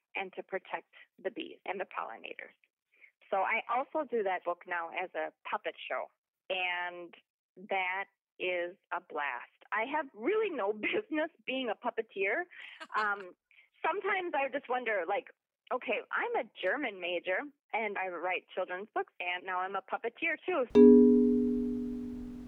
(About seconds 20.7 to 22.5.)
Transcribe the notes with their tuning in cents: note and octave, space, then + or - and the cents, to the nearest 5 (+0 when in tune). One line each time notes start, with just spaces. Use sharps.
B3 -10 D4 -15 G#4 +0